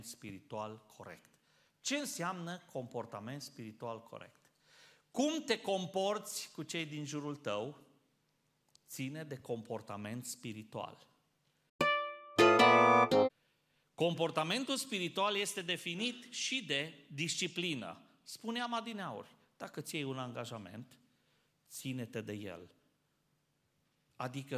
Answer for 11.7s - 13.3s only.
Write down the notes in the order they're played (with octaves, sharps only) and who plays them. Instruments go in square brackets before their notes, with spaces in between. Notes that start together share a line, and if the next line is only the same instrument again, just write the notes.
[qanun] D5
[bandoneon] A2 D#6 [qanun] F4 A4 B4
[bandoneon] A#2 B3 D6 [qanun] D5 E5 F#5
[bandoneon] G#2 [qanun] C4